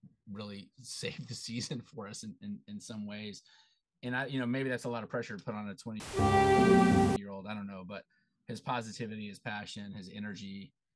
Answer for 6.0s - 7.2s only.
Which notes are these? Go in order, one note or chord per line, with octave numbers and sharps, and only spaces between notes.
C#2 G4
B2 F#3 A3 C4
C#2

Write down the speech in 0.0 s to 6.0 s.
really save the season for us in, in, in some ways. And I, you know, maybe that's a lot of pressure to put on a 20